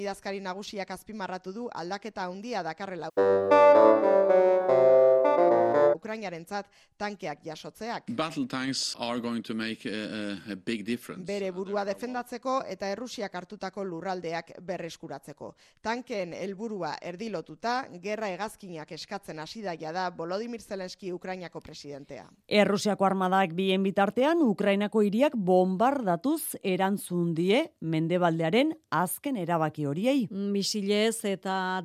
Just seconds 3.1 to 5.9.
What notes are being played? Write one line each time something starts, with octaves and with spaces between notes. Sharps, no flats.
G2
D4
A2
G3
F#3
C3
D4
F3
A#2
D3